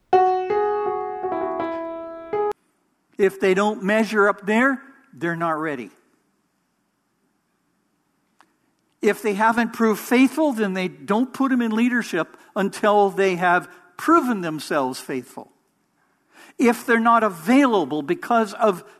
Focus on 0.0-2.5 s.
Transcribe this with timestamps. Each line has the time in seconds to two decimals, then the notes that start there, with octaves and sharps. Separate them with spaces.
0.13 F#4
0.50 G#4
0.86 F#4
1.23 F#4
1.32 E4
1.41 F#4
1.60 E4
2.33 G#4